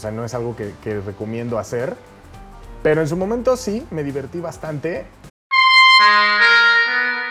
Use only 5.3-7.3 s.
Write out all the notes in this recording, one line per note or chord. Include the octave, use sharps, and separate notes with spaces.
C6
G#3
A#4
B3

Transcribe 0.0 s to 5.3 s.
O sea, no es algo que, recomiendo hacer. Pero en su momento sí, me divertí bastante,